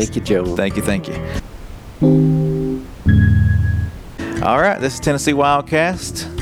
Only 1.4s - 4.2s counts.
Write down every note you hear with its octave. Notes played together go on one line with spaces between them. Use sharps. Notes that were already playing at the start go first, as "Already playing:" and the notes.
D#3 C4 G4
E2 G#2 C#3 G#6